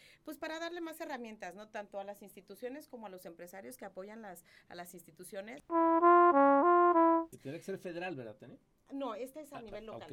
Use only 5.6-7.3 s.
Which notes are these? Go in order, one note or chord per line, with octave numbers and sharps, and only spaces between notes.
E4
F4
C#4
F4
E4